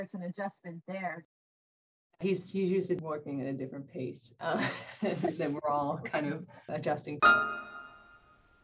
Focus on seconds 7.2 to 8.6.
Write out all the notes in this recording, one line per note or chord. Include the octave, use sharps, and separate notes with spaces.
D#6 F6